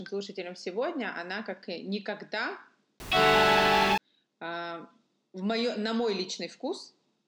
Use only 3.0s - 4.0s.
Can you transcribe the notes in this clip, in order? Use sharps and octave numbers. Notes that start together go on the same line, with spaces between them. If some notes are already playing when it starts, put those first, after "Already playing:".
D3 G3 F#4 E5 F#5 G#5 A5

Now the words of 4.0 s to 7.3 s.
а, в моё, на мой личный вкус,